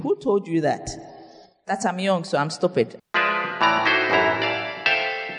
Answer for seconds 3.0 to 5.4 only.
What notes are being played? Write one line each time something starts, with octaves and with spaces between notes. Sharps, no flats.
F3 G#3 F4 B4 D5 E5
A2 E3 D5 A#5
D#4 E4 F#4 A4 C5
A1 F#2 E3 E4 A#5
D5 F5 A5
A4 C5 E5 F5 G5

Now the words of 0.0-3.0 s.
Who told you that? That I'm young, so I'm stupid.